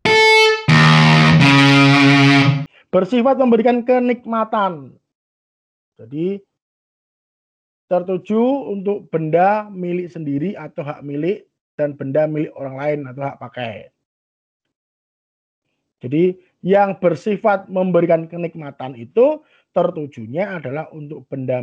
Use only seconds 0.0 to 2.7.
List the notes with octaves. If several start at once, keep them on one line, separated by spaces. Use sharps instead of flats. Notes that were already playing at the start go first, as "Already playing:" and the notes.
A4
D#2
C#3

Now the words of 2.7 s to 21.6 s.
bersifat memberikan kenikmatan. Jadi tertuju untuk benda milik sendiri atau hak milik dan benda milik orang lain atau hak pakai. Jadi yang bersifat memberikan kenikmatan itu tertujunya adalah untuk benda